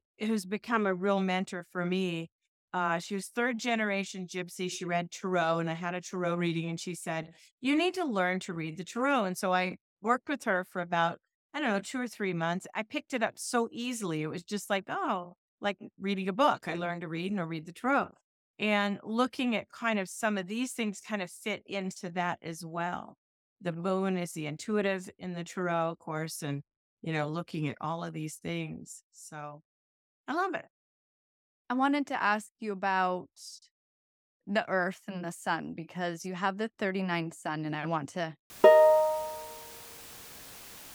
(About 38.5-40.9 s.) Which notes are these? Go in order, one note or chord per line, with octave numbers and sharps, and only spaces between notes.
A#4 D#5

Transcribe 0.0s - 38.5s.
has become a real mentor for me. Uh, she was third generation gypsy. She read tarot, and I had a tarot reading, and she said, "You need to learn to read the tarot." And so I worked with her for about I don't know two or three months. I picked it up so easily. It was just like, oh, like reading a book. I learned to read and I read the tarot. And looking at kind of some of these things kind of fit into that as well. The moon is the intuitive in the tarot, of course, and, you know, looking at all of these things. So I love it. I wanted to ask you about the earth and the sun because you have the 39th sun, and I want to,